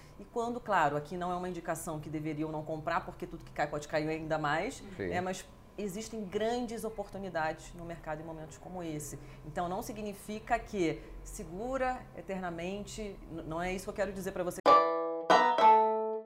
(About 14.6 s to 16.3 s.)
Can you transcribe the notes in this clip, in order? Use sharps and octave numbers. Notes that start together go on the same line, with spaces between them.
E3 D5
B3 E5 A#5
A3 E5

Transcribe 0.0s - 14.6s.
E quando, claro, aqui não é uma indicação que deveriam não comprar, porque tudo que cai pode cair ainda mais, é, mas existem grandes oportunidades no mercado em momentos como esse. Então não significa que segura eternamente, não é isso que eu quero dizer para você